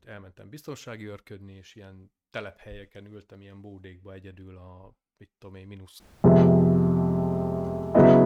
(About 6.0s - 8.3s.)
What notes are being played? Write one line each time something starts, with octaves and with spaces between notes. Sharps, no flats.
F2 C3 F3 G#3 B3 E5
C#3 F#3 B3 E4 D#5
E5